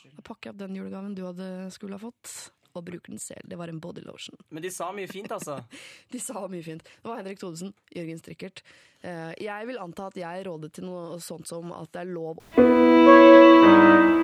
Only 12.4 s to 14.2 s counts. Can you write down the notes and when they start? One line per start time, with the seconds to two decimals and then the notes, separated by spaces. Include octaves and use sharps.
12.58 B3 E4
13.06 C#5
13.62 G#2 G3 D#4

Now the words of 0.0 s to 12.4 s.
Da pakker jeg opp den julegaven du hadde skulle ha fått, og bruker den selv. Det var en body lotion. Men de sa mye fint, altså. De sa mye fint. Det var Henrik Thodesen, Jørgen Strikkert. Eh, Jeg vil anta at jeg rådet til noe sånt som at det er lov